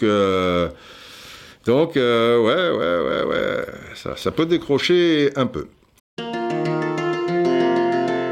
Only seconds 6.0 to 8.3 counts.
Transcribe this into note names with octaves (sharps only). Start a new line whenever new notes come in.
A#3
F4
D#3
D#3
A4
F4
F4
F3
C3
A#3
F4
C3
A4